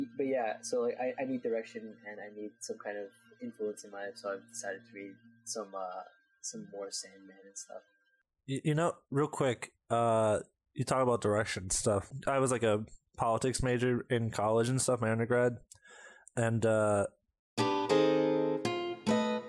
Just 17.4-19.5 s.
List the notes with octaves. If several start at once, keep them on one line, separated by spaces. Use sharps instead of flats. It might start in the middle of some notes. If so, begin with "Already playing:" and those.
B3 D4 G4 B4
D#3 C4 G#4 A4 C5 D#5
F4
A3 B4 D#5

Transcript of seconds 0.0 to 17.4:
but yeah. So like I, I need direction and I need some kind of influence in my life. So I've decided to read some uh some more Sandman and stuff. you, you know, real quick, uh, you talk about direction stuff. I was like a politics major in college and stuff, my undergrad, and uh,